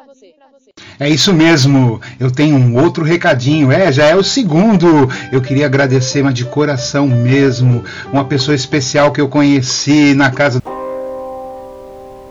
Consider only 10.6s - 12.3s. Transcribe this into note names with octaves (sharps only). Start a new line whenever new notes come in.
G3 C4 D#4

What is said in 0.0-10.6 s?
você, pra você. É isso mesmo, eu tenho um outro recadinho, é, já é o segundo. Eu queria agradecer, mas de coração mesmo, uma pessoa especial que eu conheci na casa